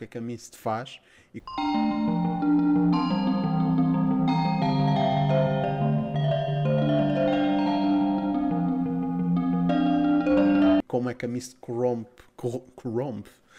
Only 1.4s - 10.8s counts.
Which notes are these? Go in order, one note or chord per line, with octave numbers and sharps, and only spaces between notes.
C6
D4 G5 A#5
A3
A3
F3
F3
D4
D4
F3
C4 A5 C6
G3
C4
E3
C4
C4
G3
E3
C4 G5 A#5
G3
D3 F5 A5
G3
F5
D3 E5 G5
D3
G3 C5 E5
D3
D3 D5
A3
D3
D3 F5
E5
D3 D5
D3
A3 C5
D4 F5
E5
G3 D5
D5
D4 C5 E5
G5
D4 D5 F5
G3
A#5
G3 F5 A5
D4
G3
D4
C4
F3
C4
F3
F3
F3
C4
F3
D4 D5 F5
D4
D4
D4
C5
G3 D5
D4
E5